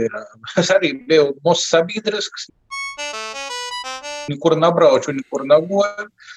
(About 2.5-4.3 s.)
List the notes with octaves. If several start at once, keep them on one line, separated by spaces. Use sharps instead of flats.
C#6
D4
A3
C#4
B4
B5
C4
D4